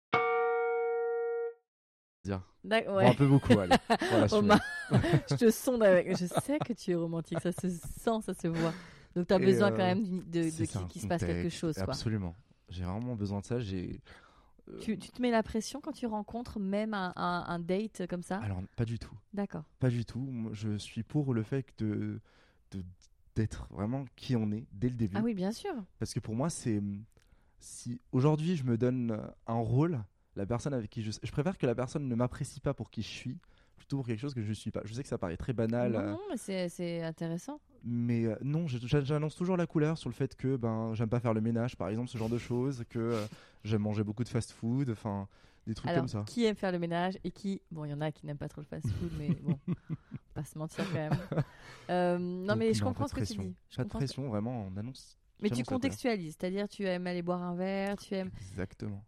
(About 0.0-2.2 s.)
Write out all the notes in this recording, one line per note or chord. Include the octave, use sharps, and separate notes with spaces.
A#4 F#5 D6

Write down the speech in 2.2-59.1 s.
dire. Bon, ouais. un peu beaucoup, allez. Voilà, je Omar, je te sonde avec. Je sais que tu es romantique, ça se sent, ça se voit. Donc t'as Et, besoin euh, quand même de, de un qu'il se passe quelque chose. Quoi. Absolument. J'ai vraiment besoin de ça. J'ai. euh, Tu, tu te mets la pression quand tu rencontres même un, un- un date comme ça? Alors, pas du tout. D'accord. Pas du tout. Je suis pour le fait de de- d'être vraiment qui on est dès le début. Ah oui, bien sûr. Parce que pour moi, c'est si aujourd'hui je me donne euh, un rôle, la personne avec qui je, je préfère que la personne ne m'apprécie pas pour qui je suis, plutôt pour quelque chose que je suis pas. Je sais que ça paraît très banal. non, euh, non, mais c'est- c'est intéressant. Mais euh, non, j'annonce toujours la couleur sur le fait que ben j'aime pas faire le ménage, par exemple, ce genre de choses, que euh, j'aime manger beaucoup de fast-food, enfin des trucs Alors, comme ça. qui aime faire le ménage et qui. Bon, il y en a qui n'aiment pas trop le fast-food, mais bon, pas se mentir quand même. Euh, non, Donc, mais je non, comprends ce que tu dis. Je Pas de que- pression, vraiment, on annonce. Mais tu contextualises, c'est-à-dire tu aimes aller boire un verre, tu aimes Exactement.